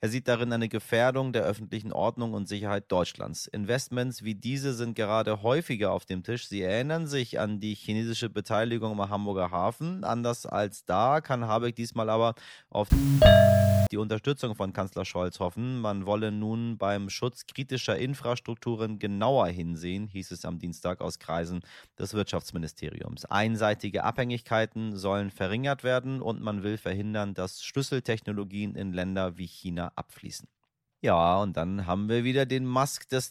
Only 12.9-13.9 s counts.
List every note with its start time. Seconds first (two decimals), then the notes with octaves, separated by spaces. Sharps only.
12.92 C#3
13.22 G2 B2 D#5 E5